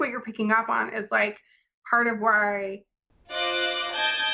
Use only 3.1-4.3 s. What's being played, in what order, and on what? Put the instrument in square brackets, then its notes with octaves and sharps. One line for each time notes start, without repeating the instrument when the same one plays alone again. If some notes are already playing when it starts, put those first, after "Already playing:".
[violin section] F4 C5 D#5 D6 F#6
D#5 A5 D#6 G6 G#6 D7